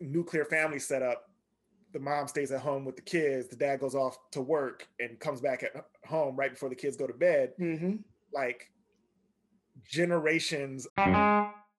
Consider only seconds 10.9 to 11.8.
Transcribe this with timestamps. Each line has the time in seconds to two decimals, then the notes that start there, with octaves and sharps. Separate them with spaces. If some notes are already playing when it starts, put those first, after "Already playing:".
10.98 G3
11.06 F#2
11.14 G#3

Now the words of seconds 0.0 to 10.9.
nuclear family setup the mom stays at home with the kids the dad goes off to work and comes back at home right before the kids go to bed mm-hmm. like generations